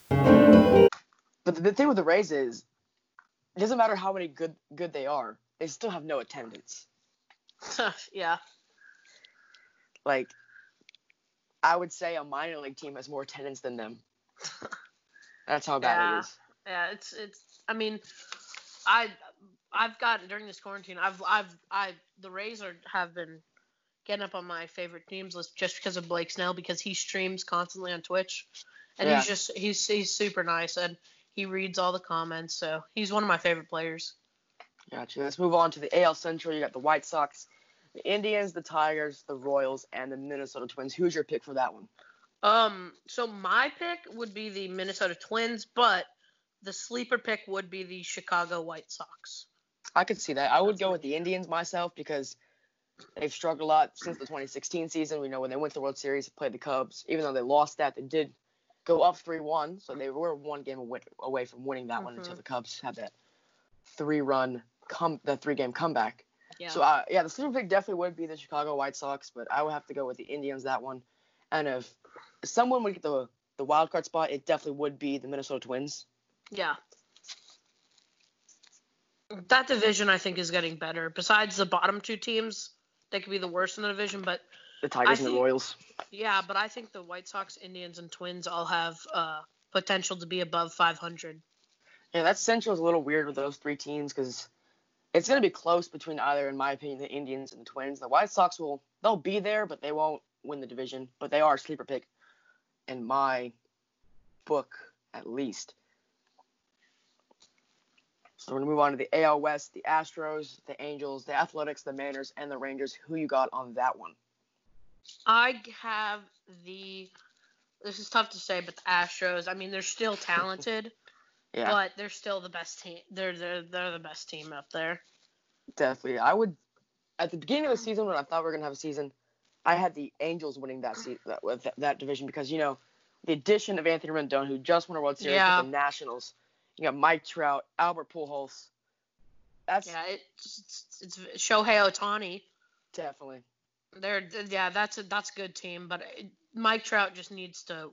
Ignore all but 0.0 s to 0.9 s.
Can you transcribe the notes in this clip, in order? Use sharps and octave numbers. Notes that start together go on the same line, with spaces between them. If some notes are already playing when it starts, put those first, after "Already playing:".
C#3
A3 A#3 C4 D4 D#4 C5
B4
G4 A#4